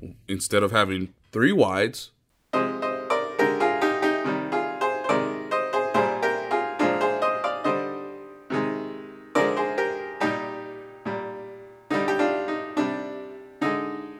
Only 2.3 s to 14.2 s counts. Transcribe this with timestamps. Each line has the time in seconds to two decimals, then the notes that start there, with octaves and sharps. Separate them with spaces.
2.53 C3 F3 G#3 C5 D#5
2.82 C5 D#5
3.10 A#4 D5
3.38 D3 G#3 G4 A#4
3.60 F4 G#4
3.81 D#4 G4
4.02 D#4 G4
4.24 C3 D#3 G3
4.52 F4 G#4
4.81 G#4 C5
5.04 C5
5.09 C3 D#3 G#3 A#4 D5
5.51 C5 D#5
5.73 G#4 C5
5.94 A#2 G3 G#4 C5
6.22 G4 A#4
6.51 F4 G#4
6.79 A#2 F3 G#3 D4 F4
7.01 G#4 C5
7.22 C5 D#5
7.44 D5 F5
7.64 D3 G3 C5 D#5
8.50 C3 D#3 G#3
9.35 D3 F3 G#3 A#4 D5
9.56 G#4 C5
9.78 G4 A#4
10.20 A#2 G3 D#4 G4
11.05 A#2 G3
11.90 D3 G3 D#4
12.08 G4
12.19 D4 F4
12.48 D#4
12.77 C3 G3 D4
13.61 D3 G#3 D#4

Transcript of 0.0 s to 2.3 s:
instead of having three wides